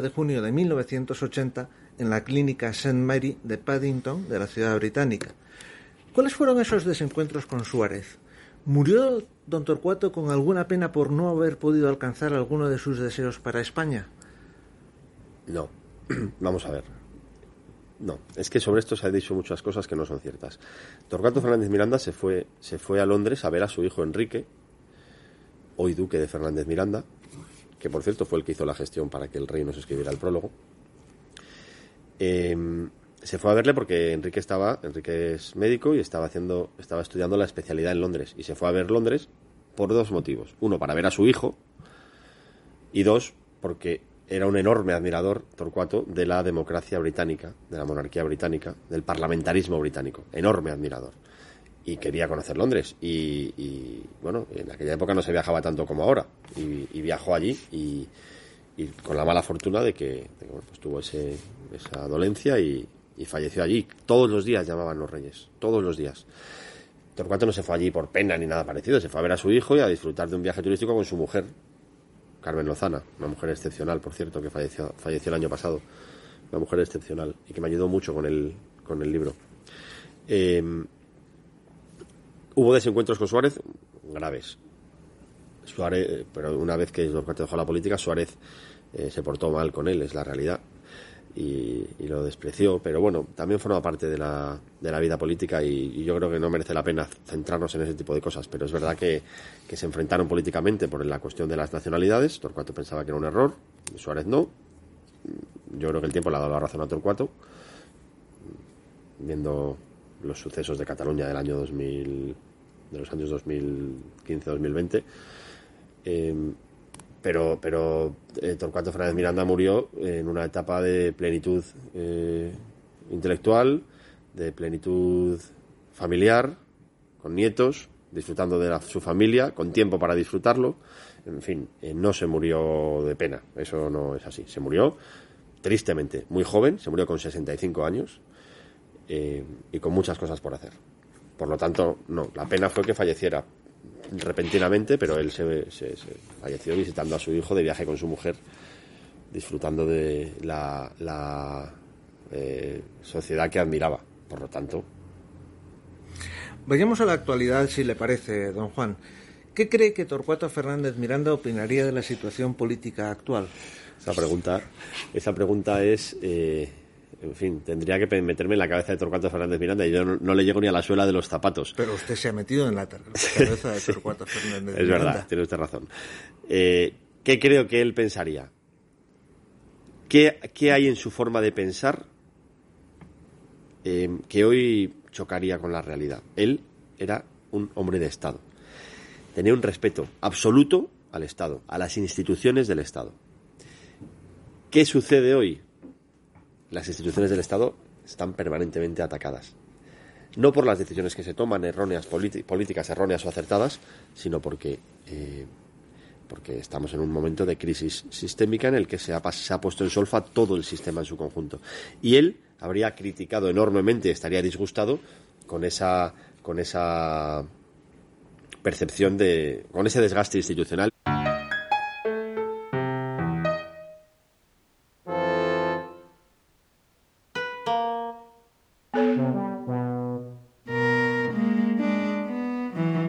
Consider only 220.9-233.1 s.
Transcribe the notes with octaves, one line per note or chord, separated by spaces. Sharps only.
D2
D#5
G#6
G#5
A3
A4
C3
E2
D#5
F2 E3 F3 A4
B4
A#3
B3 A4 C#5
C3
G3
B2
B2 A#4
G#3 A#3
G#3 D4
B3
E3 F#3